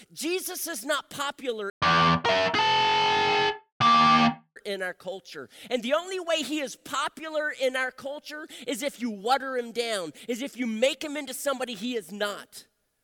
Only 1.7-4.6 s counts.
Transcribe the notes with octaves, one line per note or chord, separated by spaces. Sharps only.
E2
A#4 E5
G#4 A5
D#2 A#3